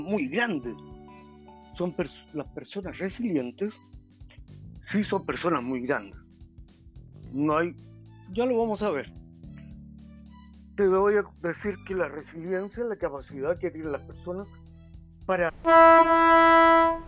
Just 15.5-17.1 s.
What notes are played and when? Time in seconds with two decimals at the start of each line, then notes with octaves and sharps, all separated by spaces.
15.67 E4
16.00 E4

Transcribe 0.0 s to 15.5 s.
muy grande. Son las personas resilientes, sí son personas muy grandes. No hay, ya lo vamos a ver. Te voy a decir que la resiliencia es la capacidad que tienen las personas para